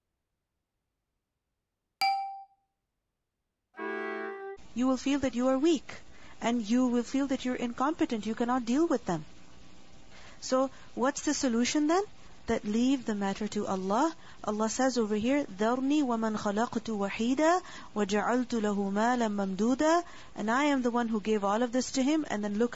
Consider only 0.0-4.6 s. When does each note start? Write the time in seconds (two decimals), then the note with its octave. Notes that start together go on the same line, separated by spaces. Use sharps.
2.01 G5
3.77 A3 E4 F#4 G4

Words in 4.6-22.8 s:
you will feel that you are weak. And you will feel that you're incompetent, you cannot deal with them. So, what's the solution then? That leave the matter to Allah. Allah says over here, ذَرْنِي وَمَنْ خَلَقْتُ وَحِيدًا وَجَعَلْتُ لَهُ مَالًا مَمْدُودًا And I am the one who gave all of this to him, and then look